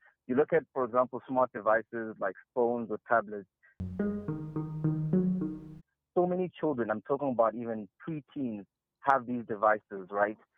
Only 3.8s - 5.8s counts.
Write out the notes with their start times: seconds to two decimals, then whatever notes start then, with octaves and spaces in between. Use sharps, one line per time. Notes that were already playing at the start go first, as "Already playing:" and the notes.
Already playing: F#2
3.99 G#3
4.28 D#3
4.56 D#3
4.84 D#3
5.13 F#3
5.41 D#3